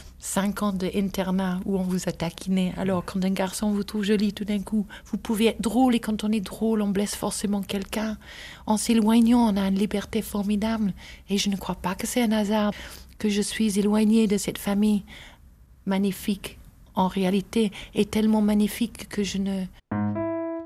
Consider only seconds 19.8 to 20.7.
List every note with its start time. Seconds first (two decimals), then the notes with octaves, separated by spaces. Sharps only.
19.92 G#2
20.15 E4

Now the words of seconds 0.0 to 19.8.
cinq ans d'internat où on vous a taquiné. Alors quand un garçon vous trouve jolie tout d'un coup vous pouvez être drôle et quand on est drôle on blesse forcément quelqu'un. En s'éloignant on a une liberté formidable et je ne crois pas que c'est un hasard que je suis éloignée de cette famille magnifique en réalité est tellement magnifique que je ne